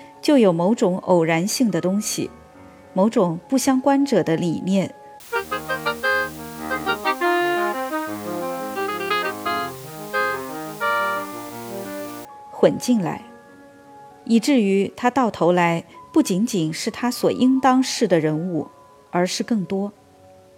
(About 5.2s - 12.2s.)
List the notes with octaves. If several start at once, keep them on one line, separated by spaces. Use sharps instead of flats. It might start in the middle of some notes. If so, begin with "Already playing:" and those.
D#2 G4 A#4
D#3 G#4 C5
A#3 C5 D#5
D#2 A#4 D5
D#2 G#4 C5
D#3
A#3
D#2
D3 G#4 C5
G#3 G4 A#4
C4 D#4 G4
D#4 F4
D3
G#3
C4
D#4
G#2
F3
C4
G#2
G#2 G4
G#4
F3
G4
C4 G#4
D#4 G4
G#2
F2 F4 G#4
C3
D#3
G#3
F2 G#4 C5
C3
D#3
G#3
A#2 A#4 D5
G3
D4
A#2
A#2
G3
D4
A#2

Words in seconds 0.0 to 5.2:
就有某种偶然性的东西，某种不相关者的理念